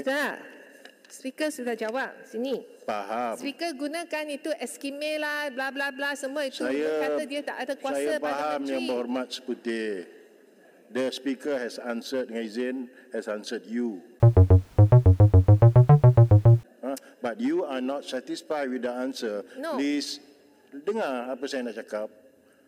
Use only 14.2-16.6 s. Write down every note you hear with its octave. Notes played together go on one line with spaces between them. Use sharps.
A#2
F#2
F#2
G#2
B2
F#2
G#2
F#2
G#2
A#2
B2
D3
B2
A#2
G#2
A#2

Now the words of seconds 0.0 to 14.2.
Sudah. Speaker sudah jawab. Sini. Faham. Speaker gunakan itu eskime lah, bla bla bla semua itu. Saya, kata dia tak ada kuasa saya faham pada yang berhormat seputih. The speaker has answered dengan izin, has answered you.